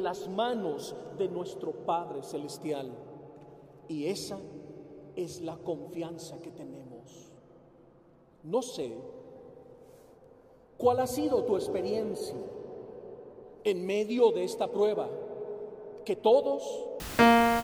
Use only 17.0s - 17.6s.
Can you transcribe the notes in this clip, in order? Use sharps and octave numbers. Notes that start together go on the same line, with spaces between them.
A#3